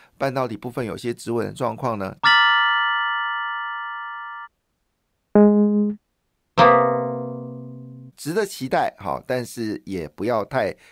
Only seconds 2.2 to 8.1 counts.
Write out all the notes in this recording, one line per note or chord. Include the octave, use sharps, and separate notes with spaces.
A#5 D6 F6 A6 B6 F#7
G#3
C3 A#3 B3